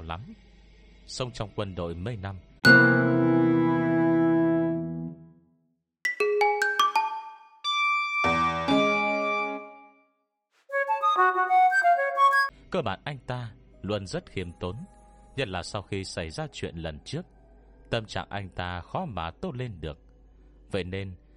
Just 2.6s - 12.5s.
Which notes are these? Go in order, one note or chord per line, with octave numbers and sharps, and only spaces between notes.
E2 C3 E3 F3 A#3 C4 E4 F#6
B6
G#4
G#5
G6
D6
A5
D6
E2
G#3 C#4 D6
C#5
A5
D#6
F#4
F#4
F#5
G6
F5
C#5
C#6
G#6